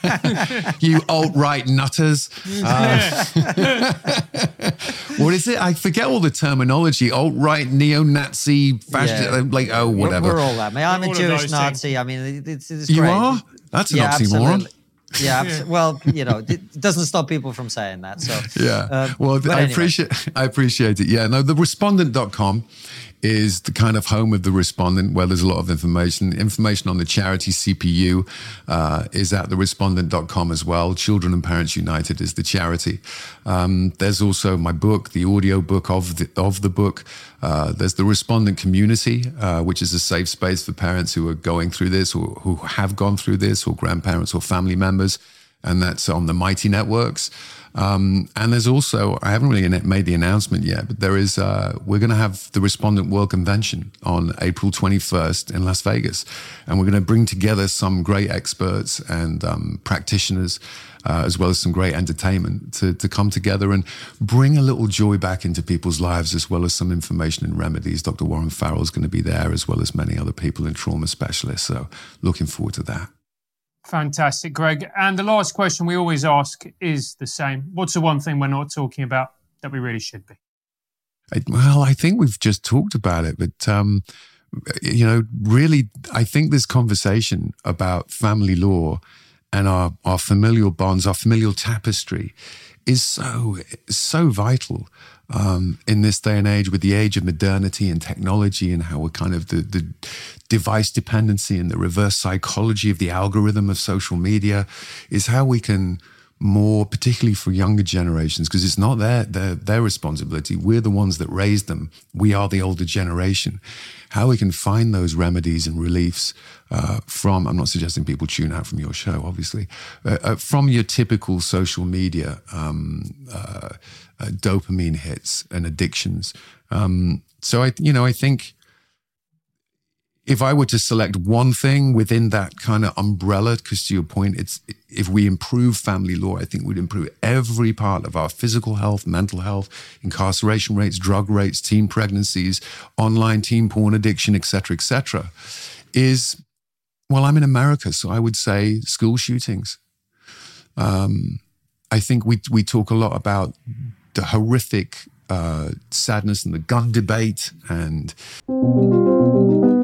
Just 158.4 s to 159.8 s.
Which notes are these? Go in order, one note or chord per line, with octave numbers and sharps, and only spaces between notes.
C4
B2
G3
F4
C4
B2
G3
D#4
B3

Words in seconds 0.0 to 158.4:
you alt right nutters. Uh, what is it? I forget all the terminology. Alt right, neo Nazi, fascist. Yeah. Like oh, whatever. We're, we're all that. I mean, I'm we're a Jewish Nazi. Things. I mean, it's, it's you are. That's an yeah, oxymoron. Absolutely. Yeah. Well, you know, it doesn't stop people from saying that. So yeah. Uh, well, I anyway. appreciate I appreciate it. Yeah. No, the respondent.com is the kind of home of the respondent where there's a lot of information. Information on the charity CPU uh, is at the respondent.com as well. Children and Parents United is the charity. Um, there's also my book, the audio book of the, of the book. Uh, there's the respondent community, uh, which is a safe space for parents who are going through this or who have gone through this or grandparents or family members. And that's on the Mighty Networks. Um, and there's also, I haven't really made the announcement yet, but there is, uh, we're going to have the Respondent World Convention on April 21st in Las Vegas. And we're going to bring together some great experts and um, practitioners. Uh, as well as some great entertainment to, to come together and bring a little joy back into people's lives, as well as some information and remedies. Dr. Warren Farrell is going to be there, as well as many other people and trauma specialists. So, looking forward to that. Fantastic, Greg. And the last question we always ask is the same. What's the one thing we're not talking about that we really should be? Well, I think we've just talked about it, but um, you know, really, I think this conversation about family law and our our familial bonds, our familial tapestry, is so so vital um, in this day and age with the age of modernity and technology and how we're kind of the, the device dependency and the reverse psychology of the algorithm of social media is how we can more particularly for younger generations because it's not their, their their responsibility. We're the ones that raised them. We are the older generation. How we can find those remedies and reliefs uh, from i'm not suggesting people tune out from your show obviously uh, uh, from your typical social media um, uh, dopamine hits and addictions um, so i you know i think if I were to select one thing within that kind of umbrella, because to your point, it's if we improve family law, I think we'd improve every part of our physical health, mental health, incarceration rates, drug rates, teen pregnancies, online teen porn addiction, etc., etc. Is well, I'm in America, so I would say school shootings. Um, I think we we talk a lot about the horrific uh, sadness and the gun debate and